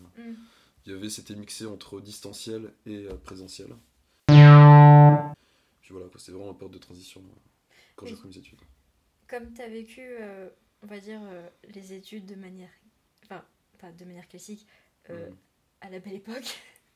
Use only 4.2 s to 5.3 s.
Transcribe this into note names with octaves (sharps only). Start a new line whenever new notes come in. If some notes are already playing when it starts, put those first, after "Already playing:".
D3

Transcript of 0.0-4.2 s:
euh. Mm. Il y avait, c'était mixé entre distanciel et présentiel.